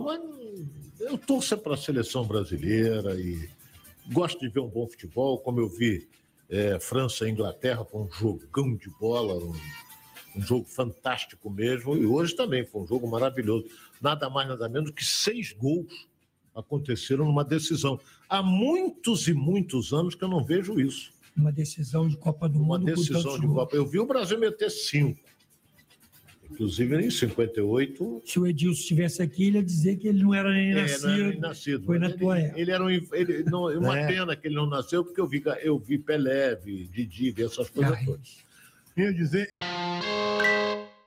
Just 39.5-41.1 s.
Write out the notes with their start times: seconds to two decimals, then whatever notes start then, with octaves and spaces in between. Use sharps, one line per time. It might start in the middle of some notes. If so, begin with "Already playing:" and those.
39.62 F3
40.01 G#3 C5 C#5
40.40 G6 B6